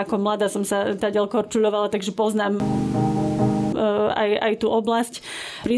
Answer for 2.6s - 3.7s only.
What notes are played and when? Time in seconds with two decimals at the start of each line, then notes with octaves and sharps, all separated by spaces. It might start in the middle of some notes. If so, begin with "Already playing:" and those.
Already playing: F2 C3 D#3 G#3
2.72 F2
2.94 C3 D#3 G#3
3.17 F2
3.39 C3 D#3 G#3